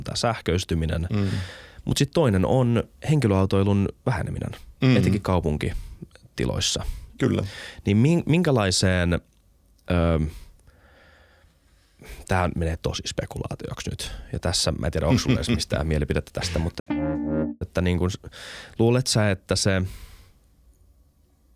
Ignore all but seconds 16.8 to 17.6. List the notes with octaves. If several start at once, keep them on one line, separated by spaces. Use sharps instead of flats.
D#2 A#3 D4
D#2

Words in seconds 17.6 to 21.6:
että niin kuin, luulet sä, että se,